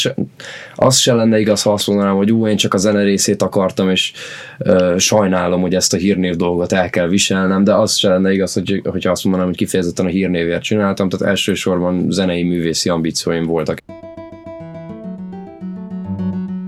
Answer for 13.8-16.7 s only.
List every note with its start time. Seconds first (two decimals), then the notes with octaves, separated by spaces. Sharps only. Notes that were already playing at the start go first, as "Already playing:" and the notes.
13.89 E4
14.03 E4
14.17 E4
14.32 E4
14.46 E4
14.60 E3
14.74 E4
14.89 A3
15.04 F#3
15.18 F#3
15.32 G4
15.47 E4
15.61 F#3
15.76 A3
15.90 F#3
16.04 G2
16.19 F#3
16.33 F#3
16.48 F#3